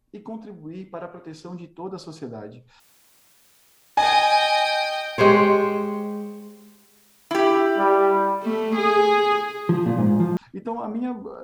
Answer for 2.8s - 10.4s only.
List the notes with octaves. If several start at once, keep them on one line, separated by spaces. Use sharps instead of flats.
D#5 G5 G#5
G#3 G4 C5 C#5
E4 G4
G3
A3
G#4
F3
A#2
G#2
F3